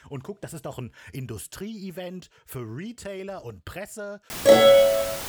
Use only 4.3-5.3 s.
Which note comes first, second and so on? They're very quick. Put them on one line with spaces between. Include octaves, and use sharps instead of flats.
C#5 E5 F#5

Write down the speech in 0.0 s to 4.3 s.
Und guck, das ist doch ein Industrie-Event für Retailer und Presse.